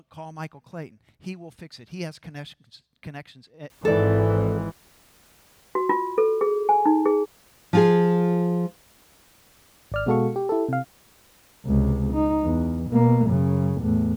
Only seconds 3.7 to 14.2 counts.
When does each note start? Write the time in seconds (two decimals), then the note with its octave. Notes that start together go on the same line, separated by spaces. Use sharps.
3.85 G#1 G#2 E3 A4 D5
5.75 F#4
5.89 F4
6.18 A4
6.41 G#4
6.69 G#5
6.86 D#4
7.05 G#4
7.73 F3 F4 G#4
9.92 G#1 D5 F6
10.06 B2 G#3 F#4 A4 F5 C#6
10.36 G4
10.49 E4 G4 A4
10.68 C3 F5
11.66 C#2 C3
12.13 D#4
12.44 E2
12.90 B2 A#3
13.27 F#2 C#3
13.81 E2 A2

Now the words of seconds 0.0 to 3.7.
call Michael Clayton. He will fix it. He has connections, connections